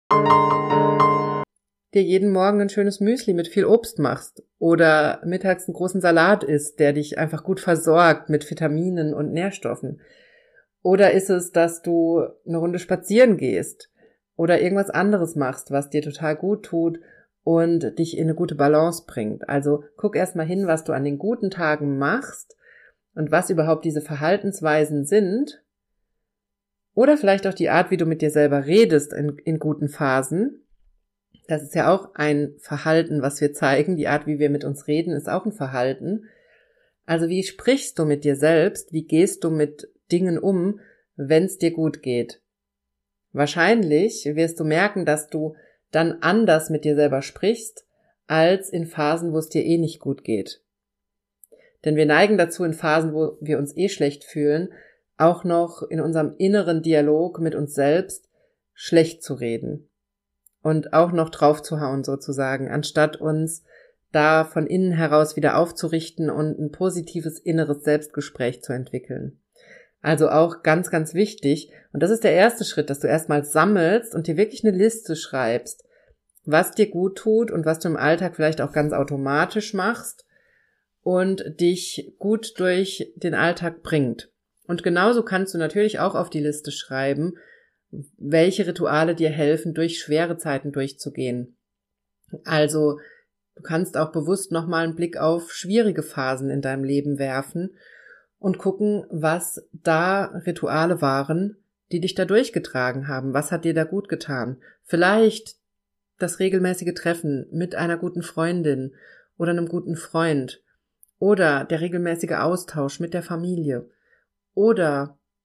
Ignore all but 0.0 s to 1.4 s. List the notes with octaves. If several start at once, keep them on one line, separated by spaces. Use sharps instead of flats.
D3 G#3 C6
A#5
C6
C6
D3 G#3 A#5
C6